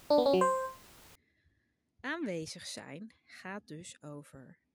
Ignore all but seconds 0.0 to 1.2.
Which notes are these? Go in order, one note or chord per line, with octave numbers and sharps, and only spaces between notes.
D4
B3
C#4
F#3
C5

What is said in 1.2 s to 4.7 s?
aanwezig zijn gaat dus over